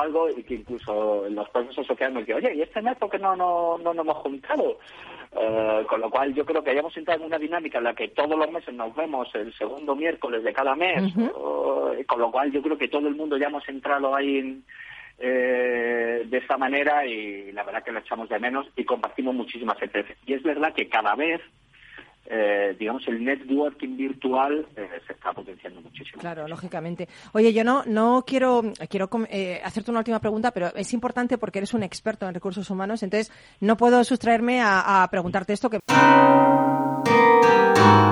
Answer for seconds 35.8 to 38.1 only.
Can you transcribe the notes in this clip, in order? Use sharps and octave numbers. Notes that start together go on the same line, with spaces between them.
C#3 C4 D#4 B4 F#5
A#3 B3
G3 G4 G#5
G#2 E4 F#4 F#5